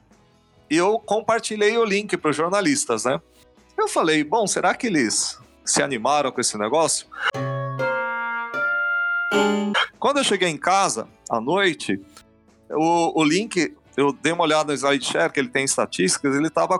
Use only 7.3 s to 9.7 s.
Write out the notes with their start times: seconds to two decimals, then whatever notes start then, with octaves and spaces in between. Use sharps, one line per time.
7.34 C3 C#5
7.79 A#3 C5
8.54 D5 F5
9.32 G#3 D4 G4 G#4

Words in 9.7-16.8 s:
Quando eu cheguei em casa, à noite, o, o link, eu dei uma olhada no SlideShare, que ele tem estatísticas, ele estava